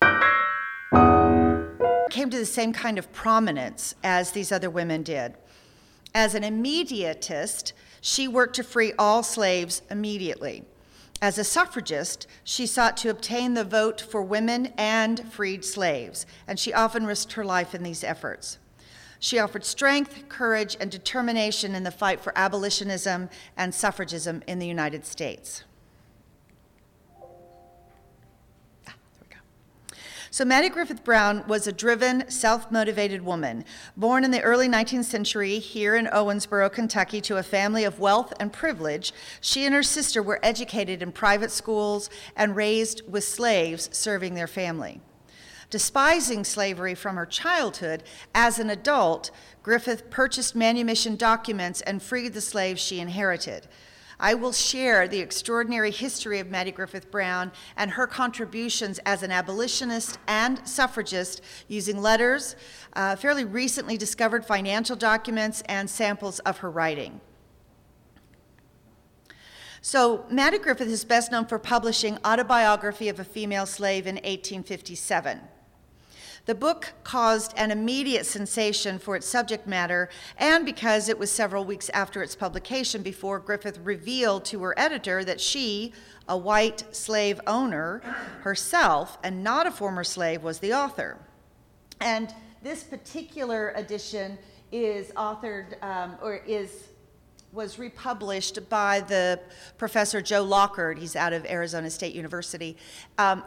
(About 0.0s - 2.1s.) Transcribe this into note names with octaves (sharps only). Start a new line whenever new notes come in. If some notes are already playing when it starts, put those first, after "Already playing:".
D6 E6 F#6 G6 A#6 D7
C#6 E6 G#6 A#6 C7
G1 E2 F#5 D#6
B4 F5